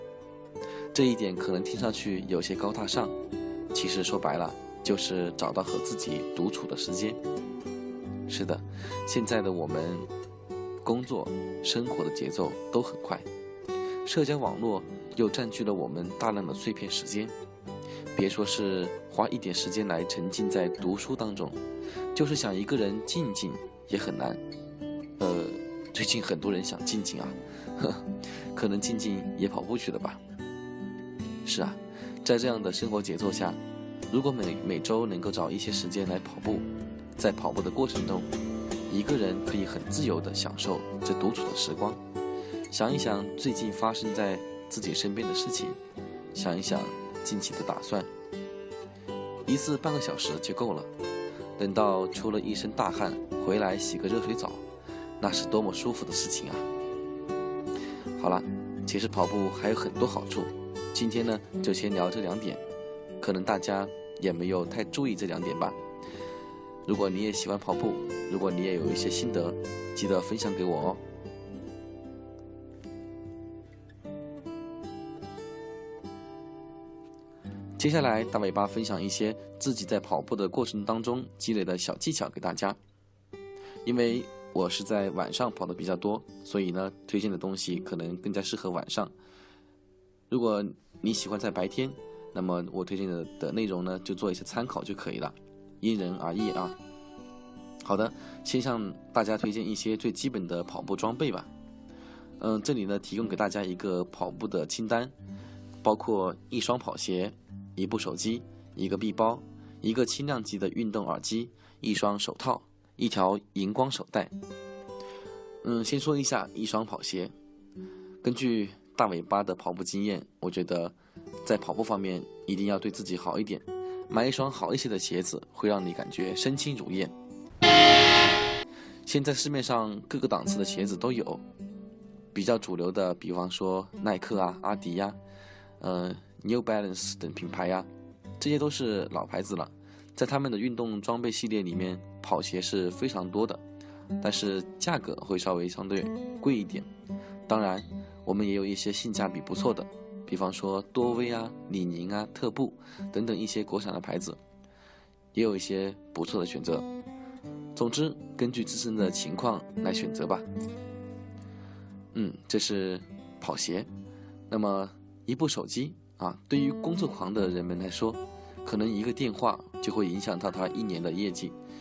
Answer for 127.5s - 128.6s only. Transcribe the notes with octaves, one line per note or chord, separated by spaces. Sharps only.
D#4 F4 G#4 F5